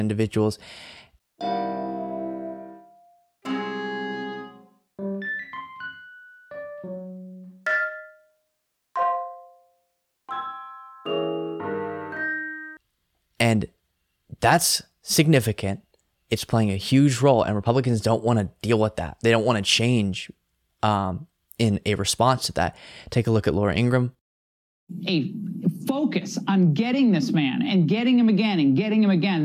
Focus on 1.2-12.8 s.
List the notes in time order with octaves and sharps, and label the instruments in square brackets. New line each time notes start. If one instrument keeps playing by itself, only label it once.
[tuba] C2 [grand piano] D#3 G3 F#5 [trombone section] E4 [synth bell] F5
[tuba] C2 [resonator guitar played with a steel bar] F#3 G#3 C4 [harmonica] G#4
[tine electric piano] G3
A6
B6
C6
F#6
D5
F#3
[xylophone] D#5 F6 A6 B6
C5 F5 C6
[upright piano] G5 G#6 [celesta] C6 E6
[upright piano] E3 A#3 C#4 [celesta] G#4 D#6 F7
[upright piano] G2 D#3
[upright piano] D#4 [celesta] G6 A#6